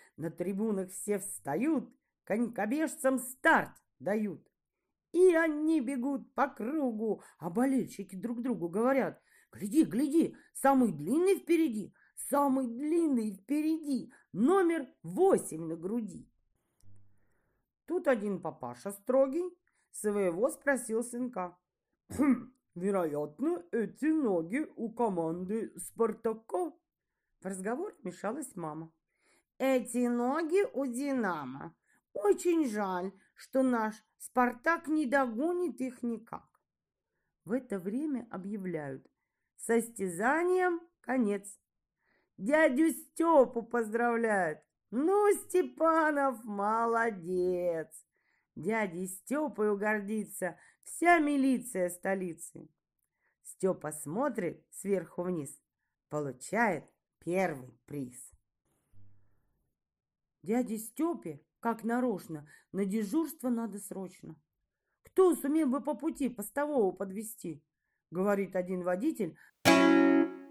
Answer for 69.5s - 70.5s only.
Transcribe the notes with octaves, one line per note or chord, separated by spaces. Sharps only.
F#3 C#4 E4